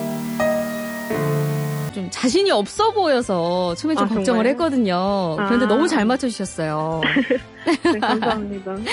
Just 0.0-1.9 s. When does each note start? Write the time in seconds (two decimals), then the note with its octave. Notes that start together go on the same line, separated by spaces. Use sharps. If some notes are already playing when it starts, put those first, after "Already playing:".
Already playing: D#3 G3 A#3 E5
0.40 D#5
1.10 D3 F3 A3